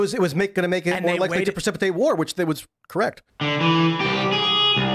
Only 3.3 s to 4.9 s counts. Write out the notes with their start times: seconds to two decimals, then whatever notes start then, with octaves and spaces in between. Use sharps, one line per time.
3.41 D3
3.61 E3
4.00 C2 G4
4.32 G#4
4.76 C2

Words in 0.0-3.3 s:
was it was going to make it more likely to precipitate war, which they was correct.